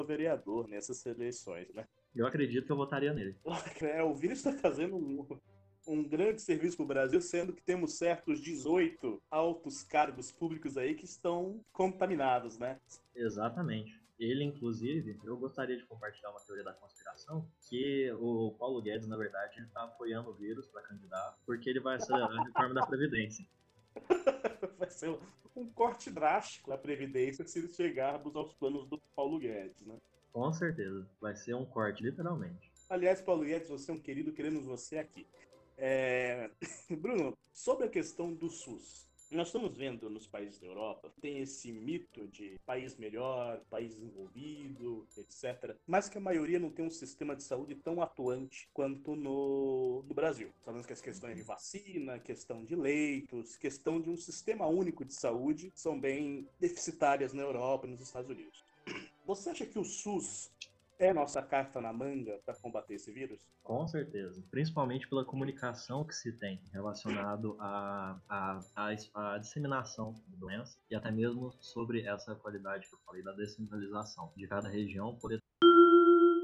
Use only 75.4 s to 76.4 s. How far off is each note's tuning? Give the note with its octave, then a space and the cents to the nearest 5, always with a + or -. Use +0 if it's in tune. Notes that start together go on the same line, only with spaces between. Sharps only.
F4 -35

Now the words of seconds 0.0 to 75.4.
vereador nessas eleições, né? Eu acredito que eu votaria nele. É, o vírus está fazendo um, um grande serviço para o Brasil, sendo que temos certos 18 altos cargos públicos aí que estão contaminados, né? Exatamente. Ele, inclusive, eu gostaria de compartilhar uma teoria da conspiração, que o Paulo Guedes, na verdade, está apoiando o vírus para candidato, porque ele vai acelerar a reforma da Previdência. vai ser um corte drástico da Previdência se chegarmos aos planos do Paulo Guedes, né? Com certeza, vai ser um corte, literalmente. Aliás, Paulo Guedes, você é um querido, queremos você aqui. É... Bruno, sobre a questão do SUS. Nós estamos vendo nos países da Europa, tem esse mito de país melhor, país desenvolvido, etc. Mas que a maioria não tem um sistema de saúde tão atuante quanto no, no Brasil. Sabemos que as questões de vacina, questão de leitos, questão de um sistema único de saúde são bem deficitárias na Europa e nos Estados Unidos. Você acha que o SUS é nossa carta na manga para combater esse vírus? Com certeza. Principalmente pela comunicação que se tem relacionado à a, a, a, a, disseminação da doença e até mesmo sobre essa qualidade que eu falei da descentralização de cada região poder